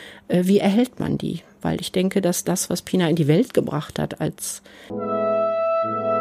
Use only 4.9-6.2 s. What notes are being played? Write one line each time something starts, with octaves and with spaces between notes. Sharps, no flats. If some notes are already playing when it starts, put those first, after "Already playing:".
Already playing: A2 G#3 B3
E5
A2 G#3 B3 E5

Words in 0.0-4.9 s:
äh, wie erhält man die? Weil ich denke, dass das, was Pina in die Welt gebracht hat als,